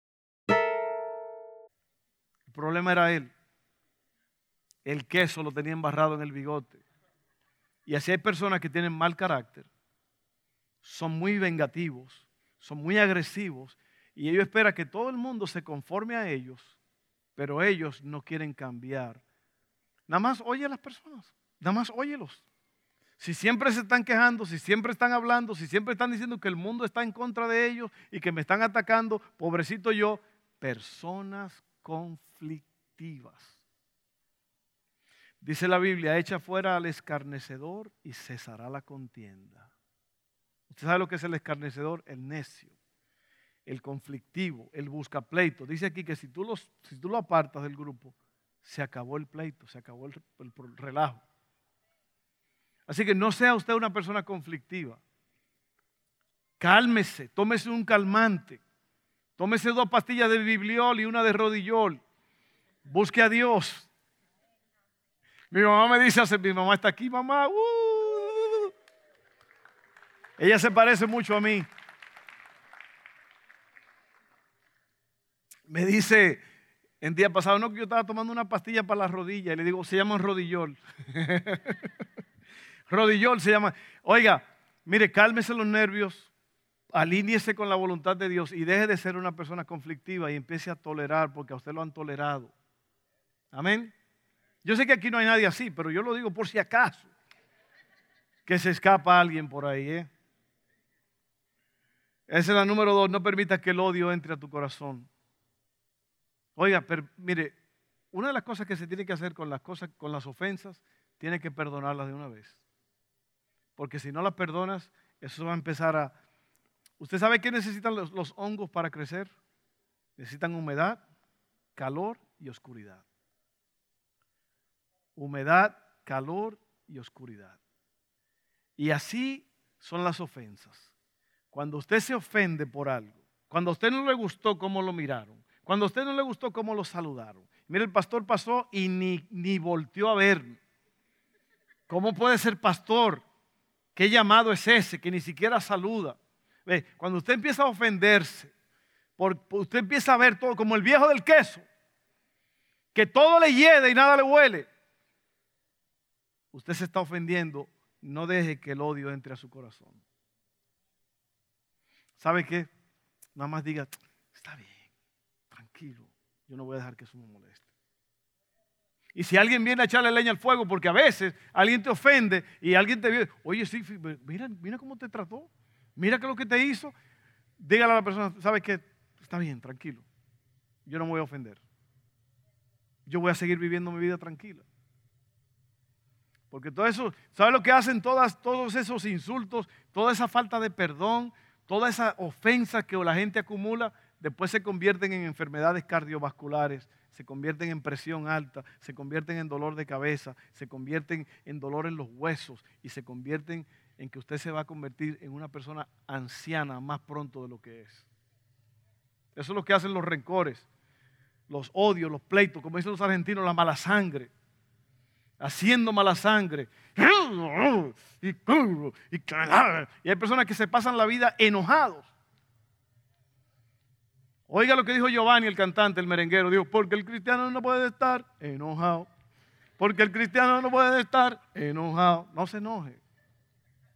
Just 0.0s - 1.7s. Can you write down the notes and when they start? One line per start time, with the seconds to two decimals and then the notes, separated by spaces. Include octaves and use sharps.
0.49 A4 A#4 E5